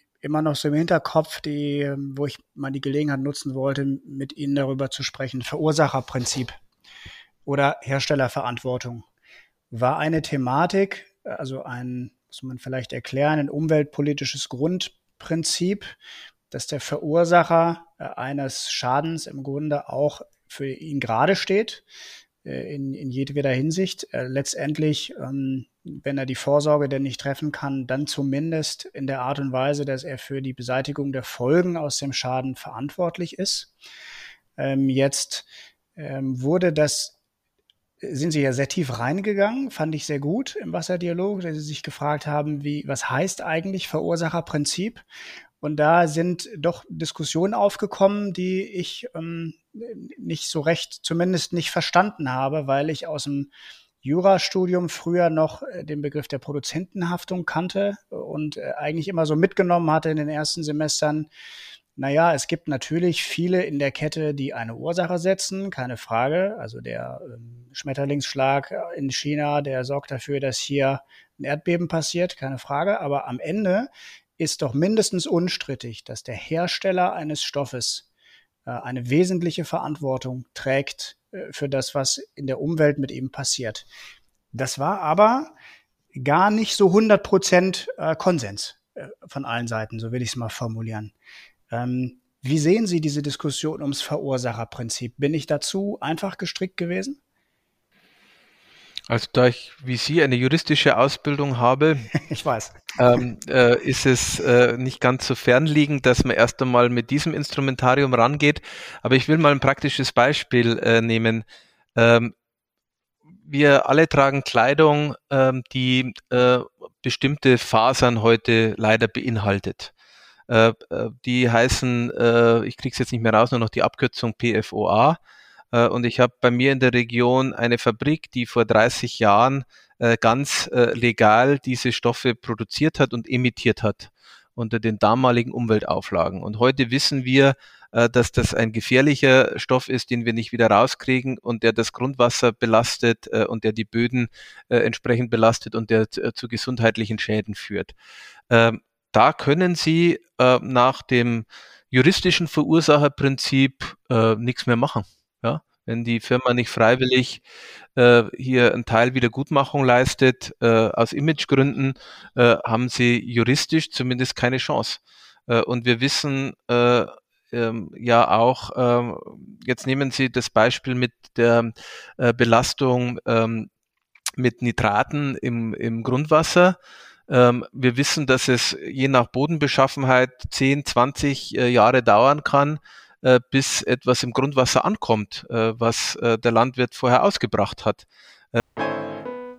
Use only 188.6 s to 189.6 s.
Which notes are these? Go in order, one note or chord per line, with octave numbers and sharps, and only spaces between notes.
G#1 D3 E4 C5 C#5 G#5
B3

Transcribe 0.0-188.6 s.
immer noch so im Hinterkopf, die, wo ich mal die Gelegenheit nutzen wollte, mit Ihnen darüber zu sprechen. Verursacherprinzip oder Herstellerverantwortung war eine Thematik, also ein, muss man vielleicht erklären, ein umweltpolitisches Grundprinzip, dass der Verursacher äh, eines Schadens im Grunde auch für ihn gerade steht, in, in jedweder Hinsicht. Äh, letztendlich ähm, wenn er die Vorsorge denn nicht treffen kann, dann zumindest in der Art und Weise, dass er für die Beseitigung der Folgen aus dem Schaden verantwortlich ist. Ähm, jetzt ähm, wurde das, sind Sie ja sehr tief reingegangen, fand ich sehr gut im Wasserdialog, dass Sie sich gefragt haben, wie, was heißt eigentlich Verursacherprinzip? Und da sind doch Diskussionen aufgekommen, die ich ähm, nicht so recht, zumindest nicht verstanden habe, weil ich aus dem Jurastudium früher noch äh, den Begriff der Produzentenhaftung kannte und äh, eigentlich immer so mitgenommen hatte in den ersten Semestern. Naja, es gibt natürlich viele in der Kette, die eine Ursache setzen, keine Frage. Also der ähm, Schmetterlingsschlag in China, der sorgt dafür, dass hier ein Erdbeben passiert, keine Frage. Aber am Ende ist doch mindestens unstrittig, dass der Hersteller eines Stoffes äh, eine wesentliche Verantwortung trägt äh, für das, was in der Umwelt mit ihm passiert. Das war aber gar nicht so 100 Prozent äh, Konsens von allen Seiten, so will ich es mal formulieren. Ähm, wie sehen Sie diese Diskussion ums Verursacherprinzip? Bin ich dazu einfach gestrickt gewesen? Also da ich wie Sie eine juristische Ausbildung habe, ich weiß, ähm, äh, ist es äh, nicht ganz so fernliegend, dass man erst einmal mit diesem Instrumentarium rangeht. Aber ich will mal ein praktisches Beispiel äh, nehmen. Ähm, wir alle tragen Kleidung, ähm, die äh, bestimmte Fasern heute leider beinhaltet. Äh, äh, die heißen, ich kriege es jetzt nicht mehr raus, nur noch die Abkürzung PFOA. Äh, und ich habe bei mir in der Region eine Fabrik, die vor 30 Jahren äh, ganz äh, legal diese Stoffe produziert hat und emittiert hat unter den damaligen Umweltauflagen. Und heute wissen wir, dass das ein gefährlicher Stoff ist, den wir nicht wieder rauskriegen und der das Grundwasser belastet und der die Böden entsprechend belastet und der zu gesundheitlichen Schäden führt. Ähm, da können Sie nach dem juristischen Verursacherprinzip nichts mehr machen. Ja, wenn die Firma nicht freiwillig äh, hier einen Teil Wiedergutmachung leistet, äh, aus Imagegründen, äh, haben sie juristisch zumindest keine Chance. Äh, und wir wissen äh, ähm, ja auch, ähm, jetzt nehmen Sie das Beispiel mit der äh, Belastung ähm, mit Nitraten im, im Grundwasser. Ähm, wir wissen, dass es je nach Bodenbeschaffenheit 10, 20 äh, Jahre dauern kann, äh, bis etwas im Grundwasser ankommt, äh, was äh, der Landwirt vorher ausgebracht hat.